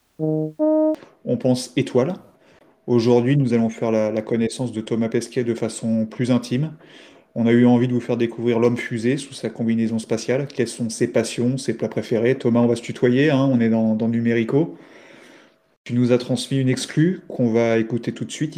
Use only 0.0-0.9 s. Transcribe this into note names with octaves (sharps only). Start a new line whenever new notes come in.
D#3
D#4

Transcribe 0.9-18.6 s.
on pense étoile. Aujourd'hui, nous allons faire la, la connaissance de Thomas Pesquet de façon plus intime. On a eu envie de vous faire découvrir l'homme fusée sous sa combinaison spatiale. Quelles sont ses passions, ses plats préférés? Thomas, on va se tutoyer, hein, on est dans, dans Numérico. Tu nous as transmis une exclue qu'on va écouter tout de suite.